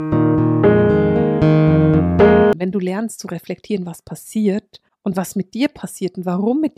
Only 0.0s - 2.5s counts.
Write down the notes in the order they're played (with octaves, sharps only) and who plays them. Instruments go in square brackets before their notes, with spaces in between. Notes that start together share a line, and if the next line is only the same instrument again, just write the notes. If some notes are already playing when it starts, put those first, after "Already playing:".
Already playing: [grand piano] D#3
[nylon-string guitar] A#2 [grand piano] D#3
[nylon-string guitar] A#2
[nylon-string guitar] F2 [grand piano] G#3
[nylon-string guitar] D#3
A#3
D#3
F2
F2
[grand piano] G#3 [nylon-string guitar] A#3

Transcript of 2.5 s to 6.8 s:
Wenn du lernst zu reflektieren, was passiert und was mit dir passiert und warum mit